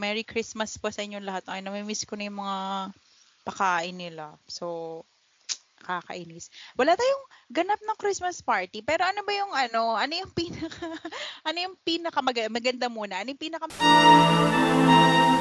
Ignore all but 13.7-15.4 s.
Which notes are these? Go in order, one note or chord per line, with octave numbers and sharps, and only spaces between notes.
E3 A3 D4 A#5
E3 A3 C4 A5
A#5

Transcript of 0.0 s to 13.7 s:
Merry Christmas po sa inyong lahat. Ay, namimiss ko na yung mga pakain nila. So, kakainis. Wala tayong ganap ng Christmas party. Pero ano ba yung ano? Ano yung pinaka ano yung pinaka maganda muna? Ano yung pinaka